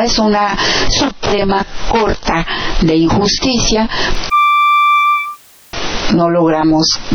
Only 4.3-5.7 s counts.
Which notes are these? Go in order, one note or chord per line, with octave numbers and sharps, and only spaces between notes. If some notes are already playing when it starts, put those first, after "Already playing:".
D6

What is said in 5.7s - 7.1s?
no logramos